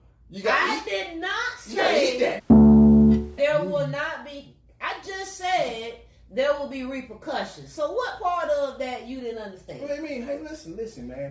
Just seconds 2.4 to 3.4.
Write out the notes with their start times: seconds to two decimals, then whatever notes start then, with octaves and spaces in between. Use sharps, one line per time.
2.50 D2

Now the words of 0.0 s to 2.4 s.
You got. I did not say that.